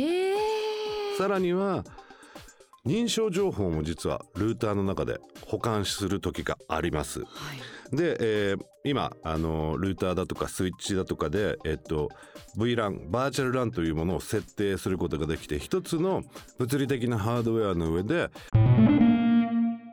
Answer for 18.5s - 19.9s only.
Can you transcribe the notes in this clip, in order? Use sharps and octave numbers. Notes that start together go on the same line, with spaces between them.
A2
B2
A3
D4
A#3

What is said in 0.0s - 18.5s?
えー。さらには認証情報も実はルーターの中で保管する時があります。はいで、えー今あのルーターだとかスイッチだとかで、えっと、VLAN バーチャル LAN というものを設定することができて一つの 物理的なハードウェアの上で、